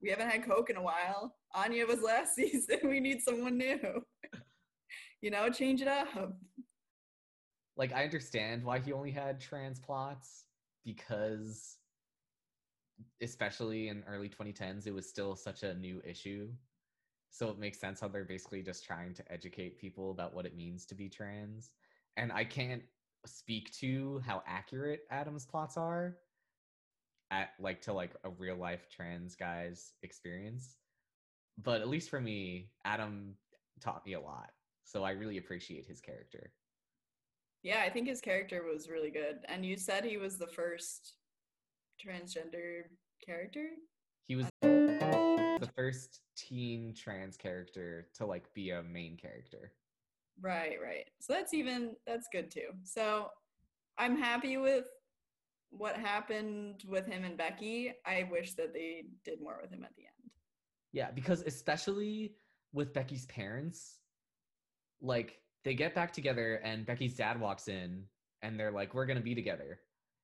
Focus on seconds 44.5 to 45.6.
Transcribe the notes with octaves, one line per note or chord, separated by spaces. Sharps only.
D#2 D4
D#4
D#3 F#3
E4
E4